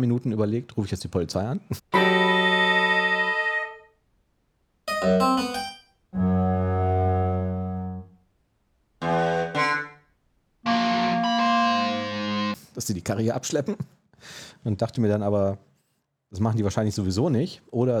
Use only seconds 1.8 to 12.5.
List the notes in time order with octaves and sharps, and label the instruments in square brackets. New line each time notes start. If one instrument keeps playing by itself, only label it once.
[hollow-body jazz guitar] F#3 G4 [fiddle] A4 [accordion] D#5 [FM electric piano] B5 B6
[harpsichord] D#5
F#2
C4
B3
G5
[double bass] F#2 F#3
[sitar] E2
D3
[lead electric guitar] F3 F#3 [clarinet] A#3
[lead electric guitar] D4 B5
G#2 C5